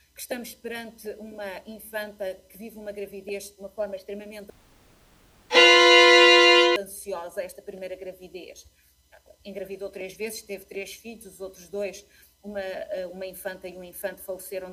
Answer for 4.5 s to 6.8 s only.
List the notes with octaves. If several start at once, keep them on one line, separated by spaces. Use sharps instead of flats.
F4 B4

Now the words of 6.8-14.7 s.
ansiosa, esta primeira gravidez engravidou três vezes, teve três filhos, os outros dois, uma, eh, uma infanta e um infante, faleceram